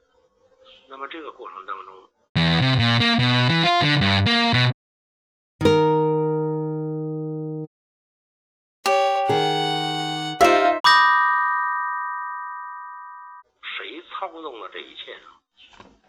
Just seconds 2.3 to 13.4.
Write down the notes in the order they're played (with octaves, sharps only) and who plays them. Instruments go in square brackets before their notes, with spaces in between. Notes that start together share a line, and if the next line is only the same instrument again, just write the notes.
[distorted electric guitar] E2
C3
A#2
A#3
B2
E3
F4
D3
G2
A#3
B2
[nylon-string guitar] D#3 A#4
[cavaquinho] G4 [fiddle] C#5
[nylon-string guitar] D#3 G#4 [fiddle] F#5
[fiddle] D#4 [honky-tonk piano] F4 [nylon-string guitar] G4 D5 [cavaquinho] C5 E5
[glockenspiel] B5 D6 D#6 G6 A#6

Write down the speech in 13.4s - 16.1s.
谁操纵了这一切呢？